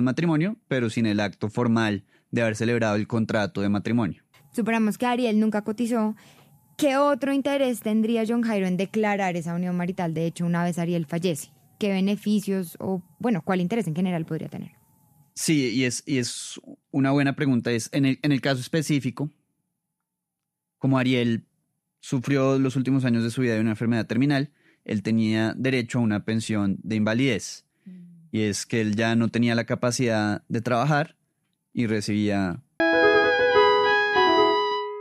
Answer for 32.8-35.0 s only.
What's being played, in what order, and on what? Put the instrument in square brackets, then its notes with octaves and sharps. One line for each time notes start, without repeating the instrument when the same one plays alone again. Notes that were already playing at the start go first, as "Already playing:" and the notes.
Already playing: [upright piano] E4 [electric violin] G#5
[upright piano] B4
G#4
G#4
B4
B4
[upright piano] G#4 [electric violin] B5
[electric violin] G#5
[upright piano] F#4 [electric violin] B5
[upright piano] E4
G#4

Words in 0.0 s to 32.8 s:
un matrimonio, pero sin el acto formal de haber celebrado el contrato de matrimonio. Suponemos que Ariel nunca cotizó. ¿Qué otro interés tendría John Jairo en declarar esa unión marital de hecho una vez Ariel fallece? ¿Qué beneficios o, bueno, cuál interés en general podría tener? Sí, y es, y es una buena pregunta. Es en el, en el caso específico, como Ariel sufrió los últimos años de su vida de una enfermedad terminal, él tenía derecho a una pensión de invalidez. Y es que él ya no tenía la capacidad de trabajar y recibía